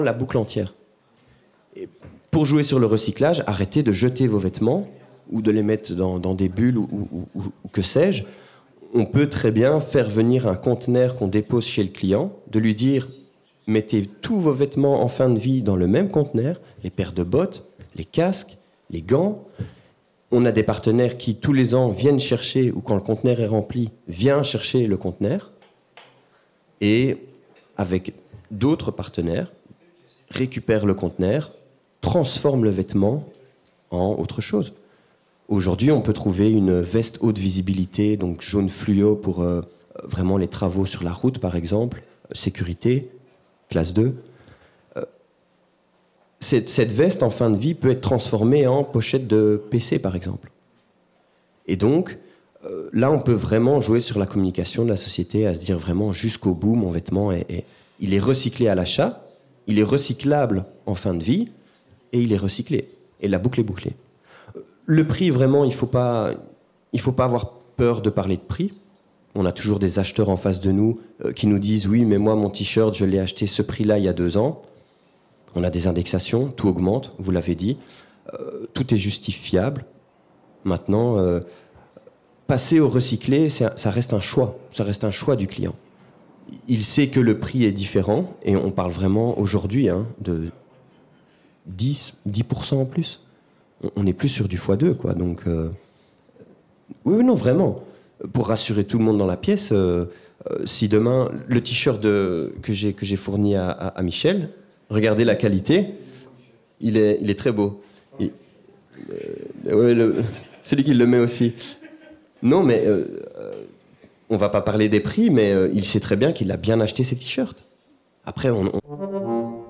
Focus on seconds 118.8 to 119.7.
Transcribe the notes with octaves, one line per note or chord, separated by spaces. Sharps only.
D3
G3
G3
A#2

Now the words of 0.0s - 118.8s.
la boucle entière. Et pour jouer sur le recyclage, arrêtez de jeter vos vêtements ou de les mettre dans, des bulles ou, que sais-je, on peut très bien faire venir un conteneur qu'on dépose chez le client, de lui dire mettez tous vos vêtements en fin de vie dans le même conteneur, les paires de bottes, les casques, les gants. On a des partenaires qui tous les ans viennent chercher, ou quand le conteneur est rempli, vient chercher le conteneur. Et avec d'autres partenaires, récupère le conteneur, transforme le vêtement en autre chose. Aujourd'hui, on peut trouver une veste haute visibilité, donc jaune fluo pour euh, vraiment les travaux sur la route, par exemple, sécurité, classe 2. Euh, cette, veste, en fin de vie, peut être transformée en pochette de PC, par exemple. Et donc, euh, là, on peut vraiment jouer sur la communication de la société, à se dire vraiment jusqu'au bout, mon vêtement, est, il est recyclé à l'achat, il est recyclable en fin de vie, et il est recyclé. Et la boucle est bouclée. Le prix, vraiment, il ne faut, pas, avoir peur de parler de prix. On a toujours des acheteurs en face de nous euh, qui nous disent Oui, mais moi, mon t-shirt, je l'ai acheté ce prix-là il y a deux ans. On a des indexations, tout augmente, vous l'avez dit. Euh, tout est justifiable. Maintenant, euh, passer au recyclé, ça reste un choix. Ça reste un choix du client. Il sait que le prix est différent, et on parle vraiment aujourd'hui hein, de 10, 10% en plus on n'est plus sur du x2, quoi. Donc, euh, oui, non, vraiment. Pour rassurer tout le monde dans la pièce, euh, euh, si demain, le t-shirt que j'ai que j'ai fourni à, Michel, regardez la qualité, il est, il est très beau. c'est lui qui le met aussi. Non, mais on va pas parler des prix, mais il sait très bien qu'il a bien acheté ses t-shirts. Après,